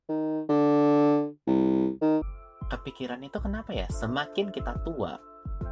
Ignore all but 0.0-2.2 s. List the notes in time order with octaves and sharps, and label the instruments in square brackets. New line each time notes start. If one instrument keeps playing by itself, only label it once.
[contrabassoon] D#3
D3
C2
D#3